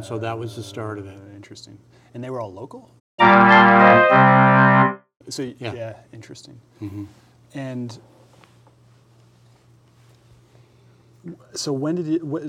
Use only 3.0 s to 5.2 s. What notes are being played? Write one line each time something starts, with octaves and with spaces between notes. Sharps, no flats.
A#2 G3 A#3 A#5 D6
A5 C6
C5 D#5
C3 G3 C4